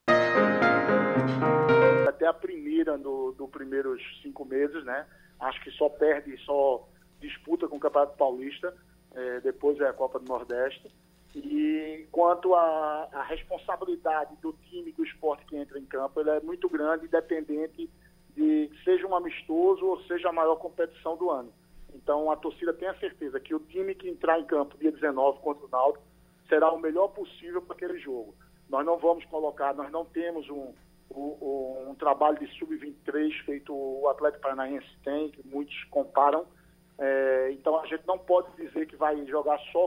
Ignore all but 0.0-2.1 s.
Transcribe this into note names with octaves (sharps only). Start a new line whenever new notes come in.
A#2 D#5
G#3 C4
A#2 F5
G#3 C4
C3
D#3 A#3
C3 A#4
C5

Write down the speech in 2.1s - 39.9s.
até a primeira do, do primeiros cinco meses, né? Acho que só perde, só disputa com o Campeonato Paulista, é, depois é a Copa do Nordeste. E quanto à responsabilidade do time do esporte que entra em campo, ele é muito grande, independente de seja um amistoso ou seja a maior competição do ano. Então a torcida tem a certeza que o time que entrar em campo dia 19 contra o Náutico será o melhor possível para aquele jogo. Nós não vamos colocar, nós não temos um, um, um trabalho de sub-23 feito o Atlético Paranaense tem, que muitos comparam. É, então a gente não pode dizer que vai jogar só